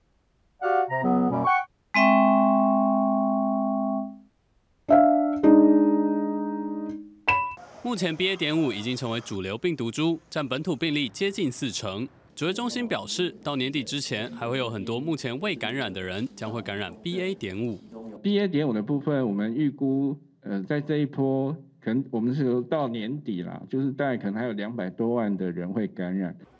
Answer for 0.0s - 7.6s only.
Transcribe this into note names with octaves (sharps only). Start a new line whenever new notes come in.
F#4 G4 D5 F5 F#5
C3 A#5
C#2 F#3 B3
F#2 B2 G3 A#3 C#4
F#5 G5 C#6
G#3 C4 E5 G5 C#6
D4 E5 F5
G#3 D4 D#4
B5 E7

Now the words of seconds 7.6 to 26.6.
目前 BA. 点五已经成为主流病毒株，占本土病例接近四成。指挥中心表示，到年底之前，还会有很多目前未感染的人将会感染 BA. 点五。BA. 点五的部分，我们预估呃在这一波，可能我们是到年底啦，就是大概可能还有两百多万的人会感染。